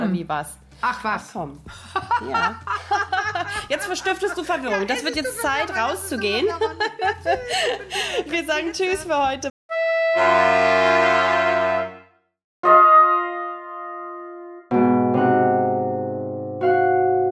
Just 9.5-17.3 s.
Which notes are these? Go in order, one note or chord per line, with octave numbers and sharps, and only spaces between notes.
E5
F#2 F4
F4 D#5 F5
G#2 B2
C3 D#4 F#5
F#4 F5 F#5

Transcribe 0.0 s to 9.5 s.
oder wie was? Ach was. Ach, komm. Ja. Jetzt verstiftest du Verwirrung. Das wird jetzt Zeit, rauszugehen. Wir sagen Tschüss für heute.